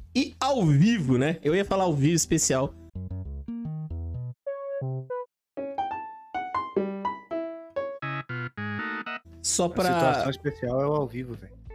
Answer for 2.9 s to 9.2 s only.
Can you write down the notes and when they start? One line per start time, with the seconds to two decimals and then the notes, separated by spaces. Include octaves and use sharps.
2.95 F#2
3.10 F#2
3.25 C#2
3.48 A#3
3.65 D#3
3.90 E2
4.14 B2
4.46 C#5
4.81 C3
5.10 B4
5.57 C#4
5.78 G5
5.91 A5
6.34 F#5
6.54 C6
6.76 G3
7.05 B5
7.31 E4
7.76 C#5
8.02 C#3 E4 D#5 G#5
8.29 B2 F4
8.58 G#2 G#3
8.79 A3 A#3 D#4 F#4
9.06 A#3 D#5 E5 F#5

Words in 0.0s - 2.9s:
e ao vivo, né? Eu ia falar ao vivo especial,